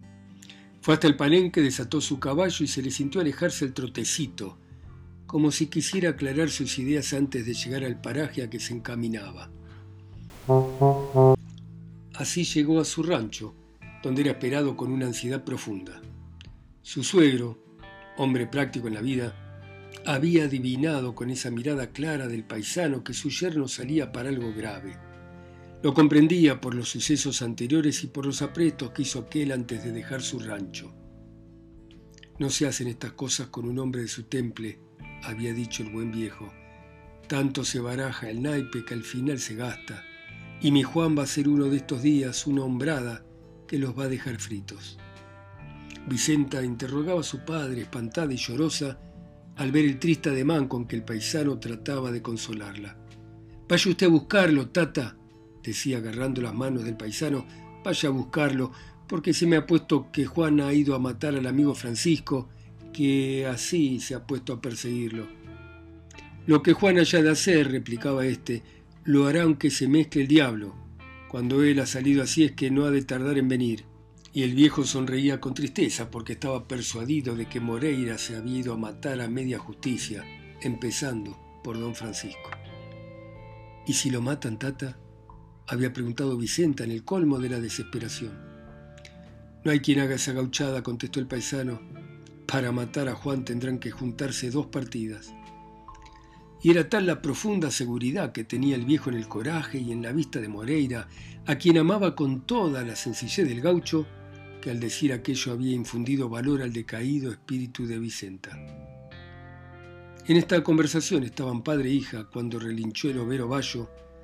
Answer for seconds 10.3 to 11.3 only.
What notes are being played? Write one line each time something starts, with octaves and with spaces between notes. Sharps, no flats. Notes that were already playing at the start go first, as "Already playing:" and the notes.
C3
C#3
C3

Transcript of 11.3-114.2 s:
Así llegó a su rancho, donde era esperado con una ansiedad profunda. Su suegro, hombre práctico en la vida, había adivinado con esa mirada clara del paisano que su yerno salía para algo grave. Lo comprendía por los sucesos anteriores y por los aprestos que hizo aquel antes de dejar su rancho. No se hacen estas cosas con un hombre de su temple, había dicho el buen viejo. Tanto se baraja el naipe que al final se gasta y mi Juan va a ser uno de estos días una hombrada que los va a dejar fritos. Vicenta interrogaba a su padre, espantada y llorosa, al ver el triste ademán con que el paisano trataba de consolarla. Vaya usted a buscarlo, tata, decía agarrando las manos del paisano, vaya a buscarlo, porque se me ha puesto que Juan ha ido a matar al amigo Francisco, que así se ha puesto a perseguirlo. Lo que Juan haya de hacer, replicaba éste, lo hará aunque se mezcle el diablo. Cuando él ha salido así es que no ha de tardar en venir. Y el viejo sonreía con tristeza porque estaba persuadido de que Moreira se había ido a matar a media justicia, empezando por don Francisco. ¿Y si lo matan, tata? Había preguntado Vicenta en el colmo de la desesperación. No hay quien haga esa gauchada, contestó el paisano. Para matar a Juan tendrán que juntarse dos partidas y era tal la profunda seguridad que tenía el viejo en el coraje y en la vista de Moreira, a quien amaba con toda la sencillez del gaucho, que al decir aquello había infundido valor al decaído espíritu de Vicenta. En esta conversación estaban padre e hija cuando relinchó el overo Bayo,